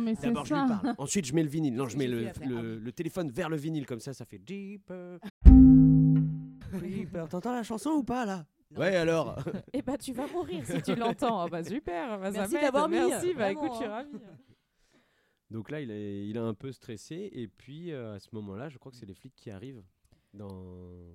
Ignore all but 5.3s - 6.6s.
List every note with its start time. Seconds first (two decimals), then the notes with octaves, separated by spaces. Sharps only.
5.46 D#3 C4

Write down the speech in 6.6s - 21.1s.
Creeper. T'entends la chanson ou pas là? Non, Ouais alors. Eh bah tu vas mourir si tu l'entends. Ah bah super, bah, Merci d'avoir mis, Merci, bah vraiment, écoute, je suis hein. ravie. Donc là, il est, il est un peu stressé et puis euh, à ce moment-là, je crois que c'est les flics qui arrivent dans.